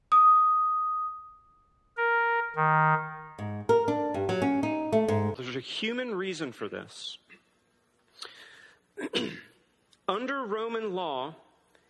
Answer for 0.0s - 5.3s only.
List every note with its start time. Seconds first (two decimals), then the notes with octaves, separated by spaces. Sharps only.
0.12 D#6
1.97 A#4
2.56 D#3
3.39 G#2
3.69 A#4
3.88 D4
4.14 G2
4.29 F#3
4.42 C#4
4.63 D#4
4.92 A3
5.08 G#2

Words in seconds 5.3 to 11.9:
There's a human reason for this. Under Roman law,